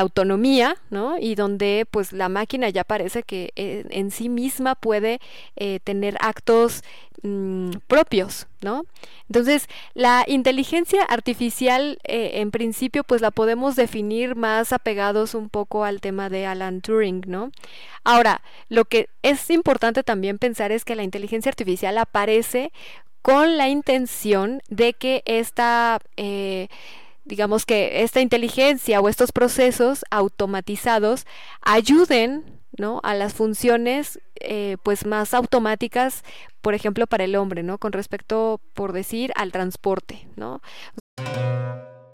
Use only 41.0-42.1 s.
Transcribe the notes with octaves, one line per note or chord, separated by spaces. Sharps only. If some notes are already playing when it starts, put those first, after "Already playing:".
C3
D3
B2